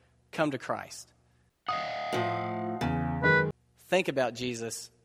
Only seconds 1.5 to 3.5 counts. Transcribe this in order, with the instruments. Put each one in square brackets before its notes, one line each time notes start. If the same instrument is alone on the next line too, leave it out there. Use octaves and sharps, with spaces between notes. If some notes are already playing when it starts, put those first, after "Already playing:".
[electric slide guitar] D#5 F5 F#5 [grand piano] D#6
[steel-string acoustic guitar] A2 F3
[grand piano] E2 [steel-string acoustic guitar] C#3
[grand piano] F#2 D#3 G#3 [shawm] B4